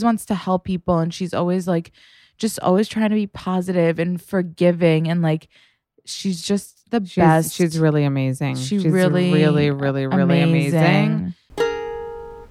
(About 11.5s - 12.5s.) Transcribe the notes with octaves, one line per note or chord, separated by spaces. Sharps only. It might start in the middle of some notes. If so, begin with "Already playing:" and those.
G#4 A#4